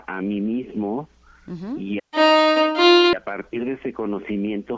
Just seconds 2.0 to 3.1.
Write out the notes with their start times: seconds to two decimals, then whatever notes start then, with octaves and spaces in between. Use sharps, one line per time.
2.15 D#4
2.76 F4